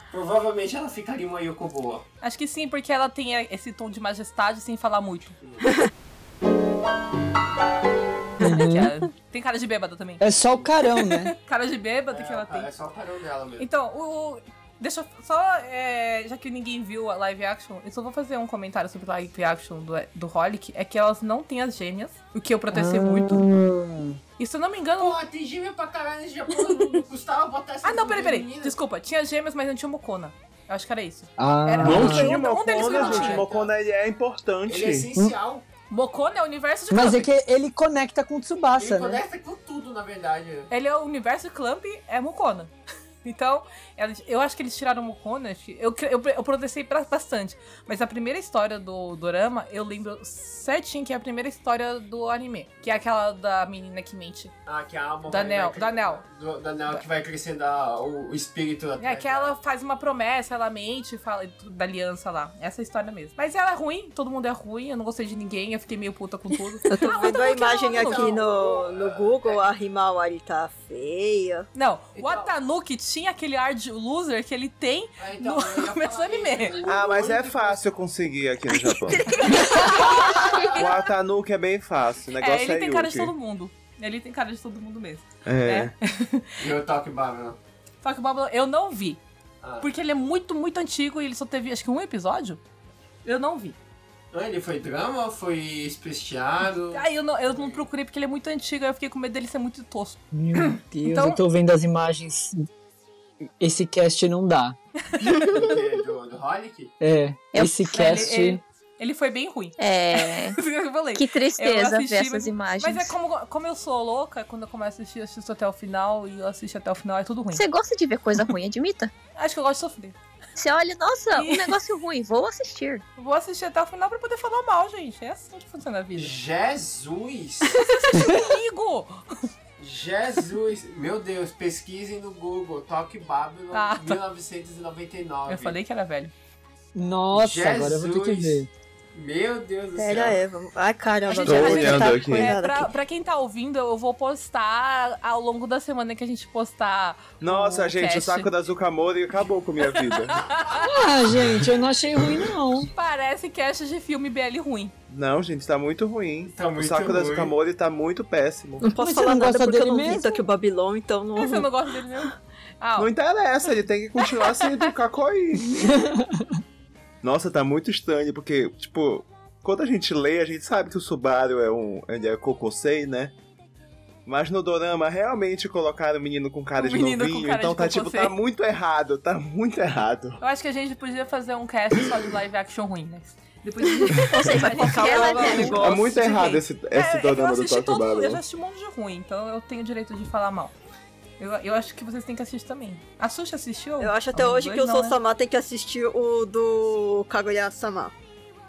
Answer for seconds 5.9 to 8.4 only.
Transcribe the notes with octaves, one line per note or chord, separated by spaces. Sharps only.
F#3 A3 D4 G#4 C5 D#5
E5 A#5 C#6 G6
G1
A#5 C#6 E6 F6 B6
C#5 F#5 G5 A5 F#6
G3 A4 B4 G#5 C6 B6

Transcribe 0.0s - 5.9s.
Provavelmente ela ficaria uma Yoko boa. Acho que sim, porque ela tem esse tom de majestade sem falar muito. Uhum.